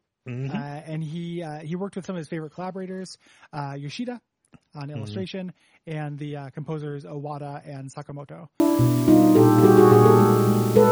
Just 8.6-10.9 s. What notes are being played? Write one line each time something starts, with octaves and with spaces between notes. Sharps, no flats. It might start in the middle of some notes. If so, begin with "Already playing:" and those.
Already playing: D4 E4
B2
G3 D#4 F4
A#2 G4 A4
G4
G3 F#4 G#4
F#4 G#4
A#2 F#4 G#4
G4 A4
G#3
G#3
G#3 A4 B4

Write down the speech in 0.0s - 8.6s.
Mhm. Uh and he uh he worked with some of his favorite collaborators, uh Yoshida on illustration and the uh, composers Iwata and Sakimoto.